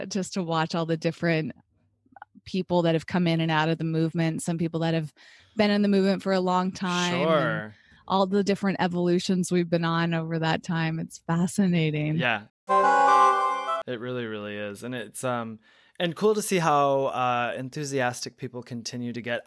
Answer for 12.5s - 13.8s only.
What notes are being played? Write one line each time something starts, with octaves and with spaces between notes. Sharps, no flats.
G3 C5
C#4 B4
G4 C5 D6
C6
E5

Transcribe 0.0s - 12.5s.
just to watch all the different people that have come in and out of the movement, some people that have been in the movement for a long time. Sure. all the different evolutions we've been on over that time. It's fascinating. Yeah,